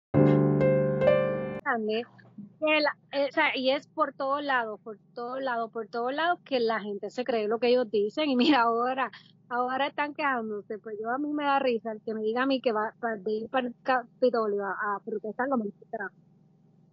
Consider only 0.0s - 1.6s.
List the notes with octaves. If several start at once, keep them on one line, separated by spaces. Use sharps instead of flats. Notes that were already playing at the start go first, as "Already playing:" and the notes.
D2 D3 G3 C5
C5
C5
D5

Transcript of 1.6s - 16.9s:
grande eh, y es por todos lados, por todos lados, por todos lados que la gente se cree lo que ellos dicen. Y mira ahora, ahora están quejándose, pues yo a mí me da risa el que me diga a mí que va a ir para el Capitolio a, protestar lo mismo